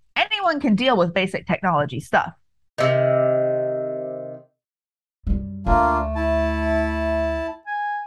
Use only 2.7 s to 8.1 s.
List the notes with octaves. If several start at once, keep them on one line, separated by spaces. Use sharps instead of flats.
C3 D#3
F#2 G3
D2 A3 A#3 D4 F4
E4 A5
G#5